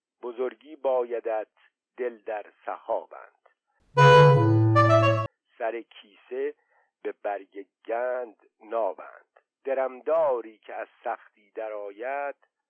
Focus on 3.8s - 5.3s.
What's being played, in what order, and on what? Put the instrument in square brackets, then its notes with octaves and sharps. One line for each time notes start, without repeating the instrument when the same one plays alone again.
[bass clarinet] C#3 [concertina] B4
[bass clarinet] D3
C#3
A2
[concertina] D5
E5
C#5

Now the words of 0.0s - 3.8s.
بزرگی بایدت دل در سخابند